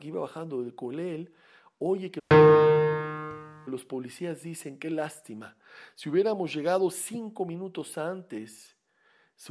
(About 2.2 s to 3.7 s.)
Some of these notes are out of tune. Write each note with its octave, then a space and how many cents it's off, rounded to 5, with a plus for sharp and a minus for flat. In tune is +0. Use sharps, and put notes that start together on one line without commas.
D#3 -30